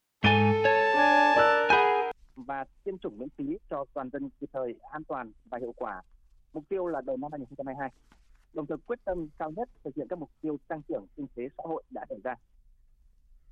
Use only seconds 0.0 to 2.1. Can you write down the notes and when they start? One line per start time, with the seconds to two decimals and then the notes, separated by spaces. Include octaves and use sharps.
0.24 G#2 A4 G#5 A6 D#7 G7
0.65 C#5 A5
0.95 D4 G#5
1.36 A#4 D5 E6 F#6
1.70 G#4 F#5 G#5 B5 G6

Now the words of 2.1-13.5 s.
và tiêm chủng miễn phí cho toàn dân kịp thời, an toàn và hiệu quả. Mục tiêu là đầu năm 2022. Đồng thời quyết tâm cao nhất thực hiện các mục tiêu tăng trưởng kinh tế xã hội đã đề ra.